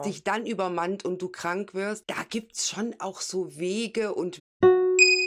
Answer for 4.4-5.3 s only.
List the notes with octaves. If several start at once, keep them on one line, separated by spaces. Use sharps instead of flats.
F#4
D#7